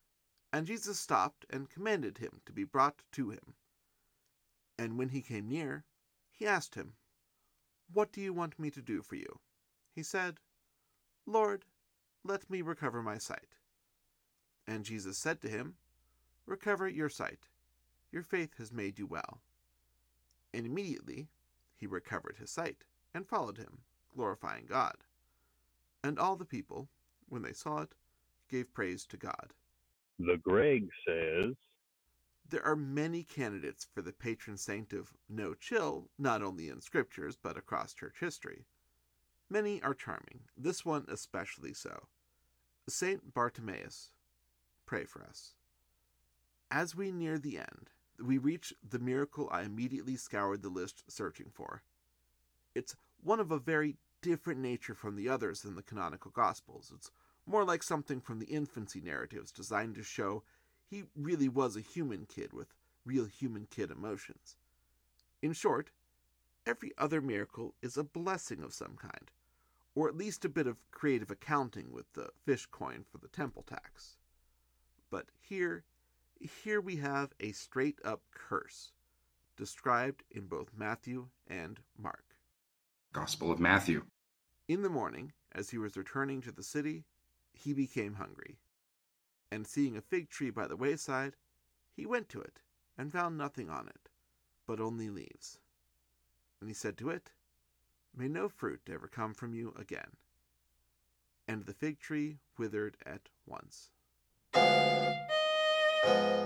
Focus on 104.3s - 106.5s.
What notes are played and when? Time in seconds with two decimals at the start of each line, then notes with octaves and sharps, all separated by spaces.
104.54 D2 D3 F3 G#3 B3 F5
105.29 D#5
106.03 G#2 F3 B3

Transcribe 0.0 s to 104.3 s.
And Jesus stopped and commanded him to be brought to him. And when he came near, he asked him, What do you want me to do for you? He said, Lord, let me recover my sight. And Jesus said to him, Recover your sight. Your faith has made you well. And immediately he recovered his sight, and followed him, glorifying God. And all the people, when they saw it, gave praise to God. The Greg says, There are many candidates for the patron saint of no chill, not only in scriptures, but across church history. Many are charming, this one especially so. Saint Bartimaeus, pray for us. As we near the end, we reach the miracle I immediately scoured the list searching for. It's one of a very different nature from the others in the canonical Gospels. It's more like something from the infancy narratives designed to show he really was a human kid with real human kid emotions. In short, every other miracle is a blessing of some kind, or at least a bit of creative accounting with the fish coin for the temple tax. But here, here we have a straight up curse, described in both Matthew and Mark. Gospel of Matthew. In the morning, as he was returning to the city, he became hungry. And seeing a fig tree by the wayside, he went to it, and found nothing on it, but only leaves. And he said to it, May no fruit ever come from you again. And the fig tree withered at once.